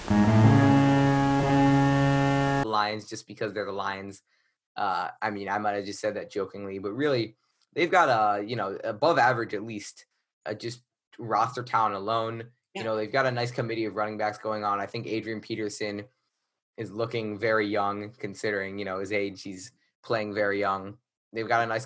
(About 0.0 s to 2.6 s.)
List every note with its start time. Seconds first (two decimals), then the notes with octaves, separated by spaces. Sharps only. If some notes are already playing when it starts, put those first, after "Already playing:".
0.10 G#2
0.27 A2
0.44 C#3
1.43 C#3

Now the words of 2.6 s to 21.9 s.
Lions just because they're the Lions. Uh, I mean, I might have just said that jokingly, but really, they've got a you know above average at least uh, just roster talent alone. Yeah. You know they've got a nice committee of running backs going on. I think Adrian Peterson is looking very young considering you know his age. He's playing very young. They've got a nice